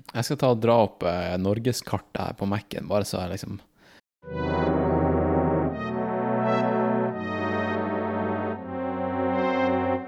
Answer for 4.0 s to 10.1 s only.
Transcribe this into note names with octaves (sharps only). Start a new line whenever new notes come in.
E2 C3 D#3 F#3 B4
B2 F#3 A3 D#5
E5
G2 F#3 A3 D#4 D#5
F#2 F#3 C4
C5